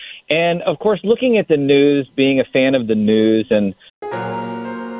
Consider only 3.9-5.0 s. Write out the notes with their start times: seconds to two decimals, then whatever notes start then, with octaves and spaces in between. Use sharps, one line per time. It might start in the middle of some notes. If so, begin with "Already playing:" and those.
4.02 G#4
4.11 A#2 F#3 A#4
4.65 C5